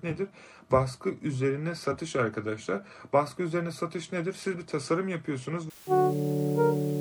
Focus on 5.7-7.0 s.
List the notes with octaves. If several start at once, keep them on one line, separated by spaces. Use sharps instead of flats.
D3 F#3 F#4
A#4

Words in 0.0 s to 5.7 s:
nedir? Baskı üzerine satış arkadaşlar. Baskı üzerine satış nedir? Siz bir tasarım yapıyorsunuz